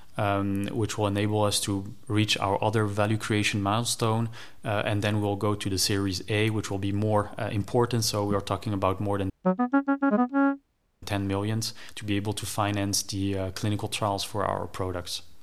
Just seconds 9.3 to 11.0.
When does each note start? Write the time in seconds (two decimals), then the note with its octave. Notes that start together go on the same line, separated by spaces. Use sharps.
9.45 F#3
9.59 B3
9.73 C#4
9.88 C#4
10.02 C#4
10.11 G#3
10.18 B3
10.32 C#4